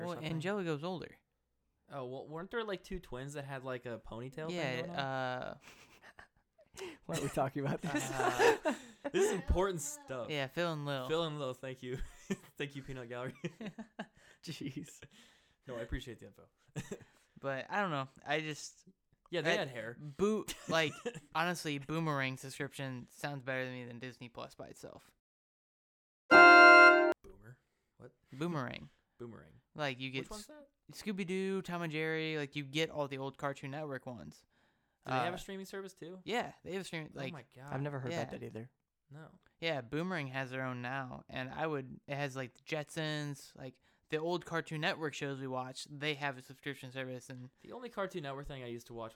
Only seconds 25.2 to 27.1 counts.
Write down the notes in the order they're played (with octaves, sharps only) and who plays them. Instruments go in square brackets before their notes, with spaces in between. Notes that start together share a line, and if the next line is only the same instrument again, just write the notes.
[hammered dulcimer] D#4 F4 G4 [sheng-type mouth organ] C5 F6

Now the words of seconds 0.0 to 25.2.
or Well, something. Angelica's older. Oh well, weren't there like two twins that had like a ponytail? Yeah, going uh, Why are we talking about this? uh, this is important stuff. yeah, Phil and Lil. Phil and Lil, thank you, thank you, Peanut Gallery. Jeez. no, I appreciate the info. But I don't know. I just Yeah, they I- had hair. boo like honestly, Boomerang subscription sounds better to me than Disney Plus by itself.